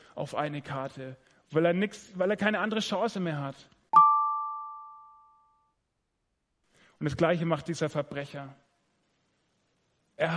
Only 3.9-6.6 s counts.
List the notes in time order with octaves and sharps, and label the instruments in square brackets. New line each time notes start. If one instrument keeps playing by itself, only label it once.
[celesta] A5 D6